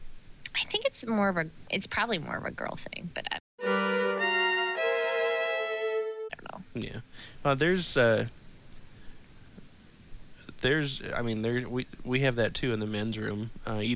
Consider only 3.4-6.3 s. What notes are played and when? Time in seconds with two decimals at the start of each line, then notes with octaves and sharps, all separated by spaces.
3.62 G3 A#4 B4 D5
4.19 F#4 F5 A#5
4.78 A#4 C5 E5 G#5
5.54 A4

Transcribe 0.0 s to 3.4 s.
I think it's more of a it's probably more of a girl thing, but I